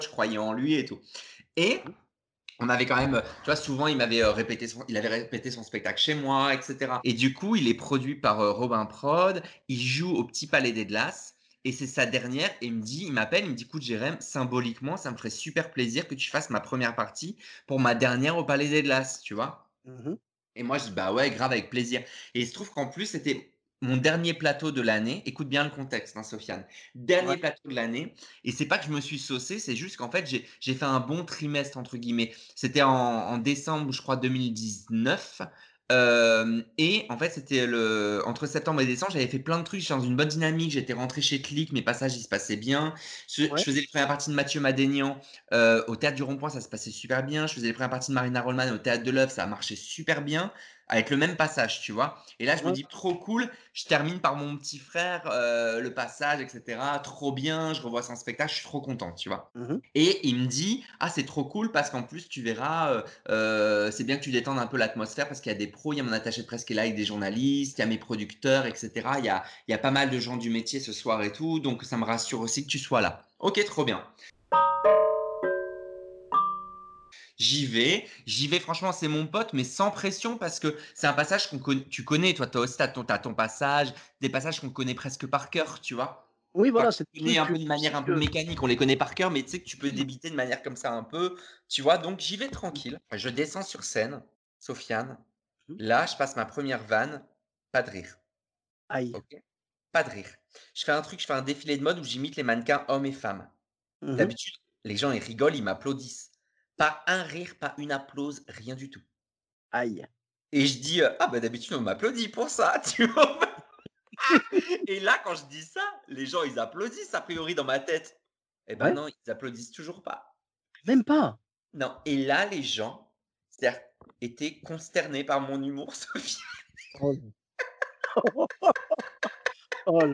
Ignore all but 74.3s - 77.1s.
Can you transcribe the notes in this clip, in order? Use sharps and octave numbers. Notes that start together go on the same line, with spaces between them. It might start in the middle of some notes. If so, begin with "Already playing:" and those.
C#5 A#5 B5 D#6
A4 D5 D#5 C6
F#4 C#5
B5 D6